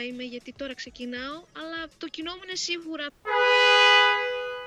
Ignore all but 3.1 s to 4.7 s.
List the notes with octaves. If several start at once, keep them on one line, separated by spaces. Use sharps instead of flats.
G#4 B4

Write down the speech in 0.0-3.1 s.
είμαι γιατί τώρα ξεκινάω, αλλά το κοινό μου είναι σίγουρα